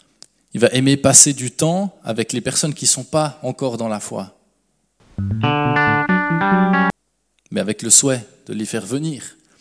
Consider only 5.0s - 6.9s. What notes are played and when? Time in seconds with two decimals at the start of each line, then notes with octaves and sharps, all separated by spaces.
5.18 G2
5.31 A2
5.43 B2 D3
5.65 B2
5.76 D4
5.87 A2
6.09 F#3 D4
6.30 E3
6.41 G3
6.52 F#3
6.73 C#4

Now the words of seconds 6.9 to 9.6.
mais avec le souhait de les faire venir.